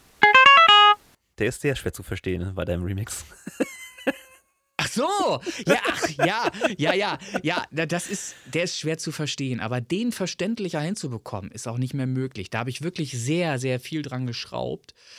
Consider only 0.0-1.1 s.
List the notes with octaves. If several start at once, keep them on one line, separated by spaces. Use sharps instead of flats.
G#4
C5
C#5
E5
G#4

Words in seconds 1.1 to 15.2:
Der ist sehr schwer zu verstehen bei deinem Remix. Ach so, ja, ach, ja, ja, ja, ja, das ist, der ist schwer zu verstehen, aber den verständlicher hinzubekommen, ist auch nicht mehr möglich. Da habe ich wirklich sehr, sehr viel dran geschraubt,